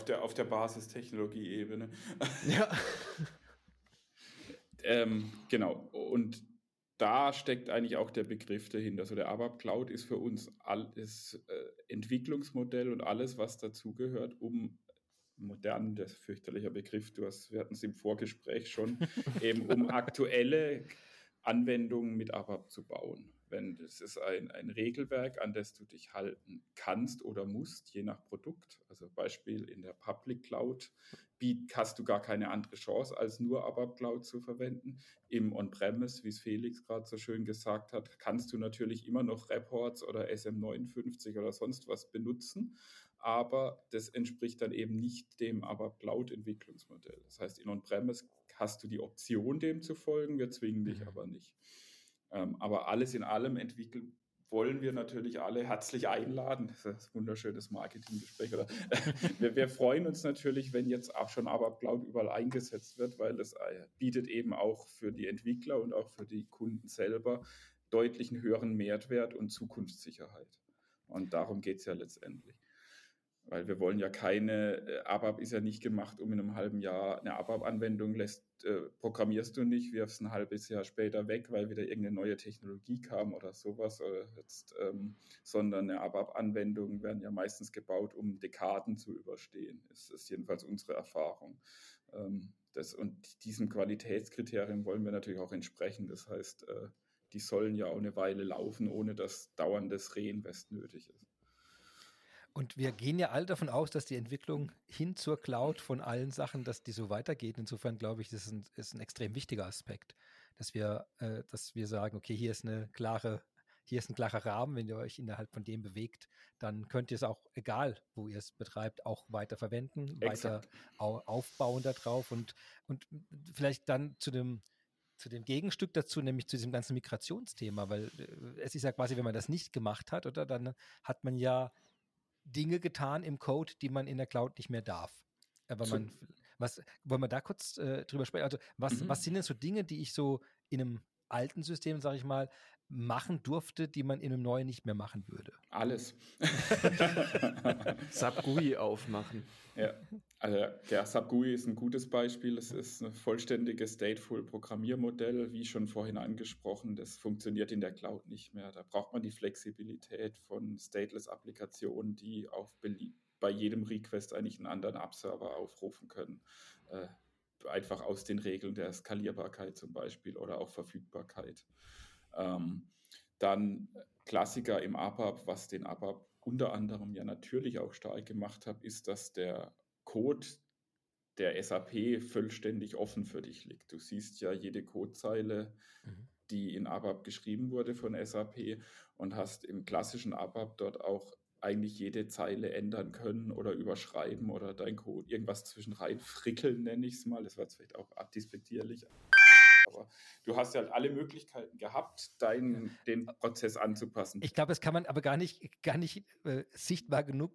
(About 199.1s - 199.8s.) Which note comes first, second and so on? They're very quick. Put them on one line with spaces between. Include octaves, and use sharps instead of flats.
G6 D7 G#6 C7 A#6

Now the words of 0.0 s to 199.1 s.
der, auf der Basistechnologie-Ebene. Ja. Ähm, genau. Und da steckt eigentlich auch der Begriff dahinter. Also der ABAP Cloud ist für uns alles äh, Entwicklungsmodell und alles, was dazugehört, um modern, der fürchterliche Begriff, du hast, wir hatten es im Vorgespräch schon, eben um aktuelle Anwendungen mit ABAP zu bauen. Wenn das ist ein, ein Regelwerk, an das du dich halten kannst oder musst, je nach Produkt. Also Beispiel in der Public Cloud hast du gar keine andere Chance, als nur ABAP Cloud zu verwenden. Im On-Premise, wie es Felix gerade so schön gesagt hat, kannst du natürlich immer noch Reports oder SM59 oder sonst was benutzen aber das entspricht dann eben nicht dem ABAP Cloud Entwicklungsmodell. Das heißt, in On-Premise hast du die Option, dem zu folgen, wir zwingen dich mhm. aber nicht. Ähm, aber alles in allem entwickeln wollen wir natürlich alle herzlich einladen. Das ist ein wunderschönes Marketinggespräch. wir, wir, freuen uns natürlich, wenn jetzt auch schon ABAP Cloud überall eingesetzt wird, weil das äh, bietet eben auch für die Entwickler und auch für die Kunden selber deutlichen höheren Mehrwert und Zukunftssicherheit. Und darum geht es ja letztendlich. Weil wir wollen ja keine, äh, ABAP ist ja nicht gemacht, um in einem halben Jahr eine ABAP-Anwendung lässt, äh, programmierst du nicht, wirfst ein halbes Jahr später weg, weil wieder irgendeine neue Technologie kam oder sowas, oder jetzt, ähm, sondern eine ABAP-Anwendung werden ja meistens gebaut, um Dekaden zu überstehen. Das ist jedenfalls unsere Erfahrung. Ähm, das, und diesem Qualitätskriterium wollen wir natürlich auch entsprechen. Das heißt, äh, die sollen ja auch eine Weile laufen, ohne dass dauerndes Reinvest nötig ist. Und wir gehen ja alle davon aus, dass die Entwicklung hin zur Cloud von allen Sachen, dass die so weitergeht. Insofern glaube ich, das ist ein, ist ein extrem wichtiger Aspekt, dass wir, äh, dass wir sagen, okay, hier ist eine klare, hier ist ein klarer Rahmen. Wenn ihr euch innerhalb von dem bewegt, dann könnt ihr es auch, egal wo ihr es betreibt, auch weiter verwenden, Exakt. weiter au aufbauen darauf und, und vielleicht dann zu dem, zu dem Gegenstück dazu, nämlich zu diesem ganzen Migrationsthema, weil äh, es ist ja quasi, wenn man das nicht gemacht hat, oder dann hat man ja Dinge getan im Code, die man in der Cloud nicht mehr darf. Aber man, was, wollen wir da kurz äh, drüber sprechen? Also, was, mhm. was sind denn so Dinge, die ich so in einem alten System, sage ich mal, machen durfte, die man in einem neuen nicht mehr machen würde? Alles. SAP GUI aufmachen. Ja, also der SAP GUI ist ein gutes Beispiel. Es ist ein vollständiges Stateful-Programmiermodell, wie schon vorhin angesprochen. Das funktioniert in der Cloud nicht mehr. Da braucht man die Flexibilität von Stateless-Applikationen, die auf bei jedem Request eigentlich einen anderen App-Server aufrufen können. Einfach aus den Regeln der Skalierbarkeit zum Beispiel oder auch Verfügbarkeit. Ähm, dann Klassiker im ABAP, was den ABAP unter anderem ja natürlich auch stark gemacht hat, ist, dass der Code der SAP vollständig offen für dich liegt. Du siehst ja jede Codezeile, mhm. die in ABAP geschrieben wurde von SAP und hast im klassischen ABAP dort auch eigentlich jede Zeile ändern können oder überschreiben oder dein Code irgendwas zwischen rein frickeln, nenne ich es mal. Das war jetzt vielleicht auch despektierlich,